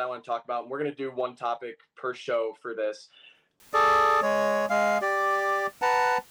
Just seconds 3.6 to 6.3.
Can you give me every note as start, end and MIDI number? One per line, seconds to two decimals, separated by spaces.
3.74 4.20 68
3.74 4.20 69
3.74 4.20 74
4.22 4.66 56
4.22 4.66 73
4.70 4.98 56
4.70 4.98 77
5.02 5.67 67
5.02 5.67 74
5.82 6.18 71
5.82 6.18 78
5.82 6.18 81
5.82 6.18 82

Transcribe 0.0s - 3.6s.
I want to talk about, and we're going to do one topic per show for this.